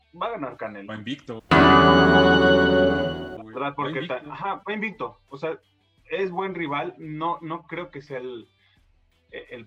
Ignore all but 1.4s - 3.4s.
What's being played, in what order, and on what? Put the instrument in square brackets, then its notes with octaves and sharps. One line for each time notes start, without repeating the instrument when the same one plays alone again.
[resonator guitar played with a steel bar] E2 [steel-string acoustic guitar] D3 G3 C#4 [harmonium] F#3 [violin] F#4 F#6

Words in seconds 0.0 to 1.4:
Va a ganar Canelo. Va invicto,